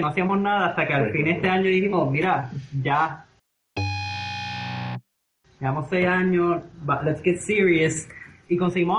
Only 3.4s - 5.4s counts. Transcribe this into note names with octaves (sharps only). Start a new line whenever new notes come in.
B1 G2 G#5